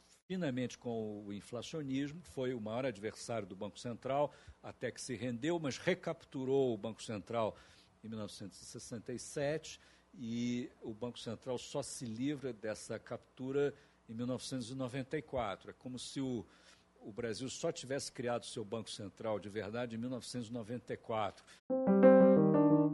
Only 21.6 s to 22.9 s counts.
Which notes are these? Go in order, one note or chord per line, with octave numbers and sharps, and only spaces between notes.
C4
G3
C4
G3
D#3
D4
D#3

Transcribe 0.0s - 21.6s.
finamente com o inflacionismo, foi o maior adversário do Banco Central, até que se rendeu, mas recapturou o Banco Central em 1967 e o Banco Central só se livra dessa captura em 1994. É como se o, o Brasil só tivesse criado seu Banco Central de verdade em 1994,